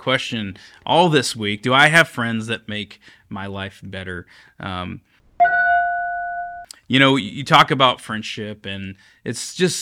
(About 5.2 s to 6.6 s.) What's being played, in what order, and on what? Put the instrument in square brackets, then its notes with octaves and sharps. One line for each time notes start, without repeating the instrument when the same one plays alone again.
[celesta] F5 F#6